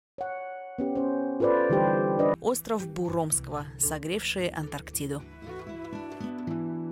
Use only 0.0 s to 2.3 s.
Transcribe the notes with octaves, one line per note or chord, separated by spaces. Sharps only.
C#5 F#5
B3 C#4 G4
C#4 C5
F4 A4 B4 C5 D5
D3 E3 G3 D#4 G4 C5
D4 B4 D5 D#5